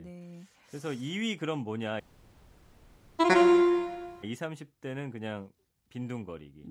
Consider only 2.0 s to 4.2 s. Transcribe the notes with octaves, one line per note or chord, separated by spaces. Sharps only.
E4
F4
F#3
F4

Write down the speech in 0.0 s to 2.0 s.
네. 그래서 2위 그럼 뭐냐?